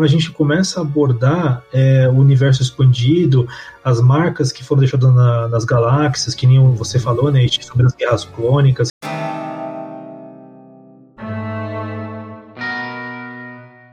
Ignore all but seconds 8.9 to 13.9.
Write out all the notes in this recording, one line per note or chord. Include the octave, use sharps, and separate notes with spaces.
C3 D#3 E3 G3 A3 D#4
G#2 A3
B2 B3 A#4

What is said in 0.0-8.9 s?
a gente começa a abordar é, o universo expandido, as marcas que foram deixadas na, nas galáxias, que nem você falou, né, sobre as guerras clônicas